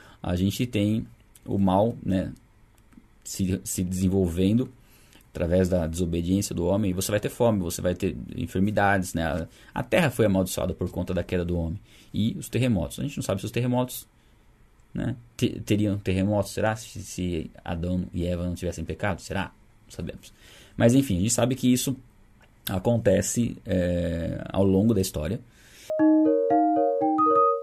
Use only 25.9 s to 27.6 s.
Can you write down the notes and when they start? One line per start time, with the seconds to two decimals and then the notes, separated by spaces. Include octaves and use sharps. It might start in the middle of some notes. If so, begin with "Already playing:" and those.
Already playing: D#5
25.99 D#4
26.25 A#4 C#5
26.50 D#4 F5
26.76 A#4 C#5
27.01 D#4 G5
27.18 D#6
27.26 A#4 C#5
27.35 D#6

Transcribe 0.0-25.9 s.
a gente tem o mal né, se, se desenvolvendo através da desobediência do homem, você vai ter fome, você vai ter enfermidades, né? A, a terra foi amaldiçoada por conta da queda do homem. E os terremotos. A gente não sabe se os terremotos né, teriam terremotos, será? Se, se Adão e Eva não tivessem pecado, será? Não sabemos. Mas enfim, a gente sabe que isso acontece é, ao longo da história.